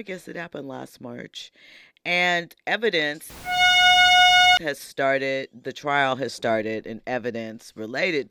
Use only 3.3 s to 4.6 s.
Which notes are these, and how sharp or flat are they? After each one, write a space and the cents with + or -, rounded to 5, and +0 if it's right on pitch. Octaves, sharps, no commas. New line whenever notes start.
F#5 -35